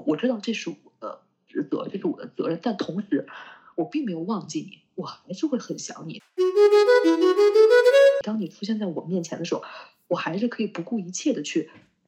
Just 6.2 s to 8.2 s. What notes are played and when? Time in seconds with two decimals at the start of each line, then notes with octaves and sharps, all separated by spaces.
6.38 F#4
6.55 G#4
6.71 G#4
6.87 B4
7.04 E4
7.20 F#4
7.37 G#4
7.54 A4
7.69 B4
7.84 B4
7.92 C#5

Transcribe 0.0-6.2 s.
我知道这是我的职责，这是我的责任，但同时我并没有忘记你，我还是会很想你。